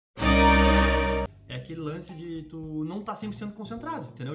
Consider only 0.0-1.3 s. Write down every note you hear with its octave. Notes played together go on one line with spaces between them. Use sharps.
C2 C#4 D#4 A#4 D5